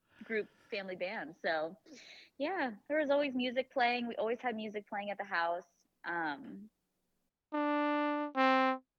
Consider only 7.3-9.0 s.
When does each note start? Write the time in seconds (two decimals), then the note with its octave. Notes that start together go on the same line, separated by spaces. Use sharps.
7.53 D4
8.36 C4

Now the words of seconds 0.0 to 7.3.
group family band. So, yeah, there was always music playing. We always had music playing at the house. Um,